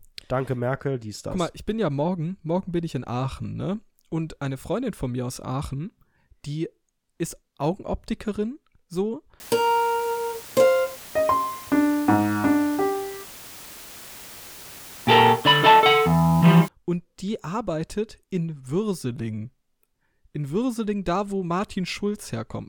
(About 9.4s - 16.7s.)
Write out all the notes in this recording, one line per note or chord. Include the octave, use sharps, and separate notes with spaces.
A#4
C5 F5
D#5
C6
D4
G#2
D4
G4
A#2 G4 A4 A#4
D3 D5 B5
A4 D5 D#5 A5
A4 F#5
E2
E3 F3 G3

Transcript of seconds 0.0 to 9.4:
Danke Merkel, dies, das. Guck mal, ich bin ja morgen, morgen bin ich in Aachen, ne? Und eine Freundin von mir aus Aachen, die ist Augenoptikerin, so,